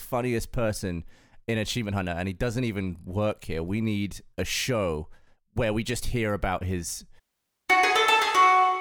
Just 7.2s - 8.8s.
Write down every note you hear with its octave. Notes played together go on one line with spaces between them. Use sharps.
F#4
G#4
A4
A4
G#4
F#4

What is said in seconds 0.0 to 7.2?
funniest person in Achievement Hunter, and he doesn't even work here. We need a show where we just hear about his